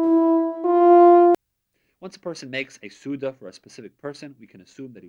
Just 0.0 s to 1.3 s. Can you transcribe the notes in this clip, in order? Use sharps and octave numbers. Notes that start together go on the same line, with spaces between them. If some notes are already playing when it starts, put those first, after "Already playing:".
Already playing: E4
F4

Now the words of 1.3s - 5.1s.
Once a person makes a suda for a specific person, we can assume that he